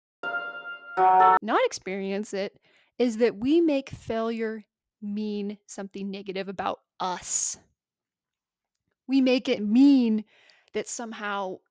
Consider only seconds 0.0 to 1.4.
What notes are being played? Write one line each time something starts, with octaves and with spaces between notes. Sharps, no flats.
F5
F#3
A4